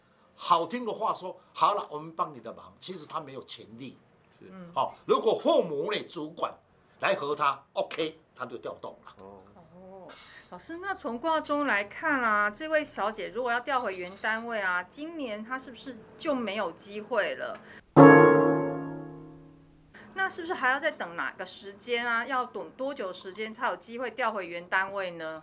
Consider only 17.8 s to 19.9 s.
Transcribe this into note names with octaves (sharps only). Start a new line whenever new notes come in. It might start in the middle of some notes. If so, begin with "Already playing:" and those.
D#3 C#4 F4 A4 A#4 C#5